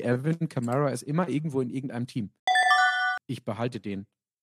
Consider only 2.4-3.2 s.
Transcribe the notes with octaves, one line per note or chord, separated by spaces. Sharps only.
F#5
A6
F#5
D6
F#6